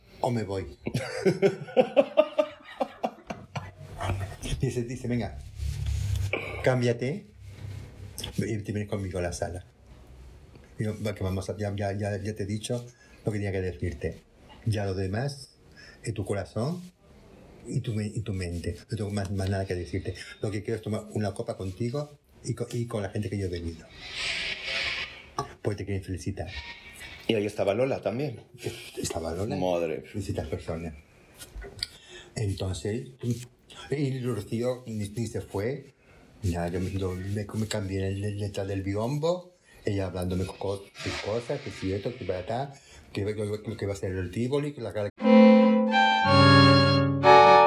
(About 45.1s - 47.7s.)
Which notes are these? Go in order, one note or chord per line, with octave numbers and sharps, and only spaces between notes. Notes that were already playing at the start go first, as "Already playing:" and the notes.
A3 C4 B4
G5 A5
G2 C#3 C#5 F6 G#6
F#4 A4 D5 F#5 G#5 A#5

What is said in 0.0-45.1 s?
o me voy. dice, dice, venga, cámbiate y te vienes conmigo a la sala. Y yo, que vamos a- ya, ya, ya, ya te he dicho lo que tenía que decirte. Ya lo demás es tu corazón y tu, y tu mente. No tengo más, más nada que decirte. Lo que quiero es tomar una copa contigo y con, y con la gente que yo he venido. Pues te quieren felicitar. Y ahí estaba Lola también. Estaba Lola. Madre. Felicitas personas. Entonces, y Rocío ni, se fue. Ya, yo me, yo me, me cambié el- detrás del biombo. Ella hablándome co- sus cosas, que si esto, que para acá, que, que, que, va a ser el Tivoli, que la cara